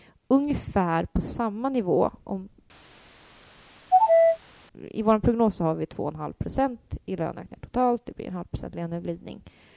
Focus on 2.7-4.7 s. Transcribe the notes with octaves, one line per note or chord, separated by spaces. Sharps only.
F#5
A5
E5